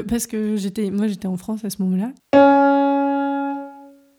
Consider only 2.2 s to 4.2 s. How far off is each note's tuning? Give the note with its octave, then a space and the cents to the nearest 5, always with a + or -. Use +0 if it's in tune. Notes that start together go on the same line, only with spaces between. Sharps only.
C#4 +10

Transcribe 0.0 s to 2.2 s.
Parce que j'étais, moi, j'étais en France à ce moment-là.